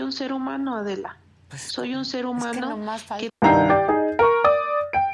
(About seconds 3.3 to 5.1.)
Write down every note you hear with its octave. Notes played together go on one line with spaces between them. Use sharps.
C2 G2 D#3 A#5 G6 C7
G4 D5
D#4 G#4 D#5
A#4 C#6
D5 D#6
G5 D7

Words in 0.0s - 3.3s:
un ser humano, Adela. Pues, soy un ser humano que,